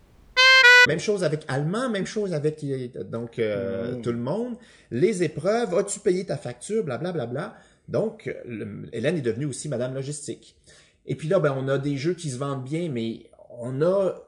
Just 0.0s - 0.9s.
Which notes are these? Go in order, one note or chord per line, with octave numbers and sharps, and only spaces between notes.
C5
B4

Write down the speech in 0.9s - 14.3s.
Même chose avec Allemand, même chose avec euh, donc euh, Mm. tout le monde. Les épreuves, as-tu payé ta facture, blablabla. Bla, bla, bla. Donc, le- Hélène est devenue aussi Madame Logistique. Et puis là, ben, on a des jeux qui se vendent bien, mais on a